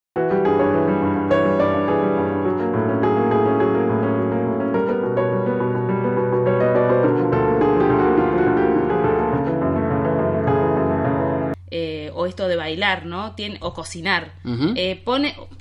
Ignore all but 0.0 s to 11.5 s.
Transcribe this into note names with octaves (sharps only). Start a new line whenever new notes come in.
E3 F#4
G3 G4
G2 G#4
G2 C#5
E3
G3
G2
G2
E3 C#5
G3
G2 D5
G2
E3 G#4
G3
G2
G2
F#3
A#3
A2
C#4
F#3 G#4
A#3
A2 G#4
C#4
F#3 G#4
A#3
A2
C#4
F#3
A#3
A2
C#4
G3 A#4
B3 A#4
B2
B2 C#5
G3
B3
B2
B2
G3
B3
B2
B2
G3 C#5
B3 D#5
B2 D5
B2 C5
D3 A#4
F3
D2 A4
A#3
D3 G#4
F3 G4
D2
A#3 F#4
D3 F4
F3 F4
F#4
D2
A#3 G4
D3
F3 G#4
D2 A4
A#3 A4
C#3
E3
F#2
A3
C#3
E3
F#2
A3
C#3 G#4
E3
F#2
A3
C#3
E3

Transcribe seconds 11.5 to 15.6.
eh, o esto de bailar, ¿no? Tiene, o cocinar, eh, pone